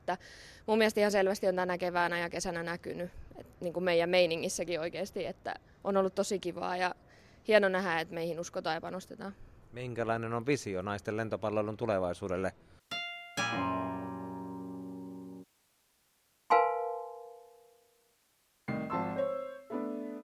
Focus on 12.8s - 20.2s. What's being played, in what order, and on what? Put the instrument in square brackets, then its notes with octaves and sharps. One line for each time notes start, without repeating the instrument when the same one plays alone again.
[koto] F5
A#2 G3 G#5
[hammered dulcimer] F#2 A#5 C6
[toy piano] A#4 B4 F5 G#5 A5 C6
[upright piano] C2 A2 D#3 C7
G#1 F3 A5 C6 E6
C5 C#5
A3 B3 D4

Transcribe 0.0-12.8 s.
Että mun mielestä ihan selvästi on tänä keväänä ja kesänä näkynyt että niin kuin meidän meiningissäkin oikeasti, että on ollut tosi kivaa ja hieno nähdä, että meihin uskotaan ja panostetaan. Minkälainen on visio naisten lentopallon tulevaisuudelle